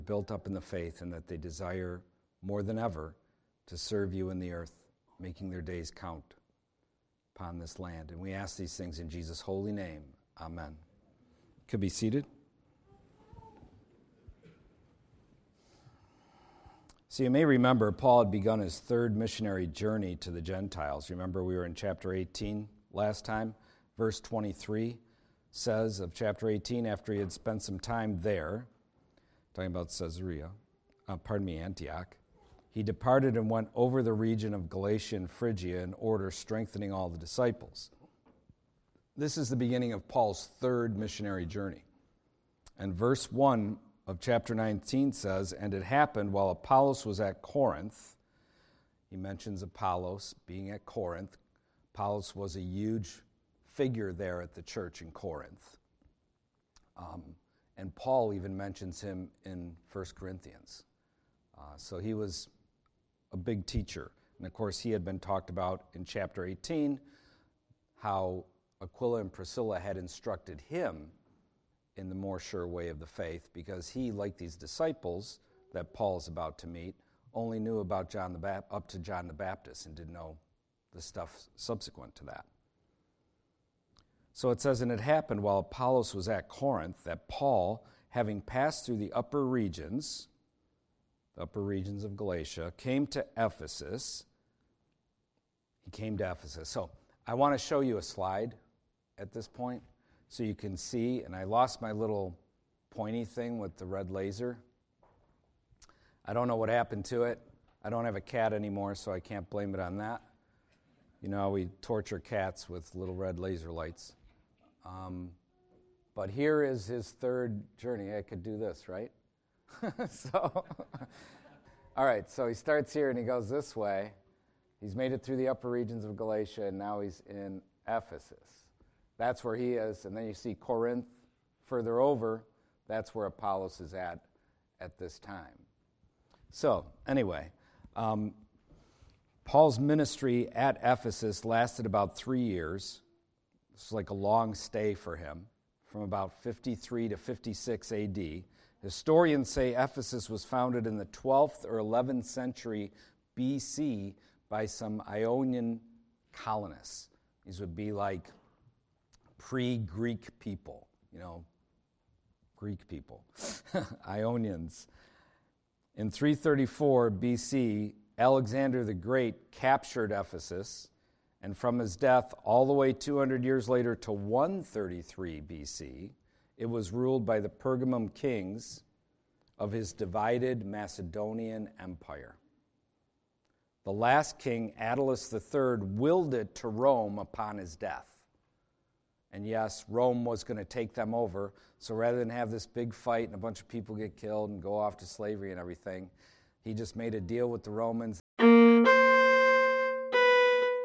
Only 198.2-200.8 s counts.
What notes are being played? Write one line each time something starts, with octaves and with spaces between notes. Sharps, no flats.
A#3
C5
B4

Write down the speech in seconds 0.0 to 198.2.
built up in the faith and that they desire more than ever to serve you in the earth, making their days count upon this land. And we ask these things in Jesus' holy name. Amen. Could be seated. So you may remember Paul had begun his third missionary journey to the Gentiles. Remember, we were in chapter 18 last time. Verse 23 says of chapter 18, after he had spent some time there, talking about Caesarea, uh, pardon me, Antioch, he departed and went over the region of Galatia and Phrygia in order, strengthening all the disciples. This is the beginning of Paul's third missionary journey. And verse 1 of chapter 19 says, And it happened while Apollos was at Corinth. He mentions Apollos being at Corinth. Apollos was a huge figure there at the church in Corinth. Um, and Paul even mentions him in 1 Corinthians. Uh, so he was a big teacher. And of course, he had been talked about in chapter 18, how Aquila and Priscilla had instructed him in the more sure way of the faith because he, like these disciples that Paul is about to meet, only knew about John the Baptist, up to John the Baptist and didn't know the stuff subsequent to that. So it says, And it happened while Apollos was at Corinth that Paul, having passed through the upper regions, the upper regions of Galatia, came to Ephesus. He came to Ephesus. So I want to show you a slide at this point so you can see. And I lost my little pointy thing with the red laser. I don't know what happened to it. I don't have a cat anymore, so I can't blame it on that. You know, we torture cats with little red laser lights. Um, but here is his third journey. I could do this, right? so, all right, so he starts here and he goes this way. He's made it through the upper regions of Galatia, and now he's in Ephesus. That's where he is. And then you see Corinth further over. That's where Apollos is at at this time. So, anyway, um, Paul's ministry at Ephesus lasted about three years. It's like a long stay for him, from about 53 to 56 AD. Historians say Ephesus was founded in the 12th or 11th century BC by some Ionian colonists. These would be like pre Greek people, you know, Greek people, Ionians. In 334 BC, Alexander the Great captured Ephesus, and from his death all the way 200 years later to 133 BC, it was ruled by the Pergamum kings of his divided Macedonian empire. The last king, Attalus III, willed it to Rome upon his death. And yes, Rome was going to take them over. So rather than have this big fight and a bunch of people get killed and go off to slavery and everything, he just made a deal with the Romans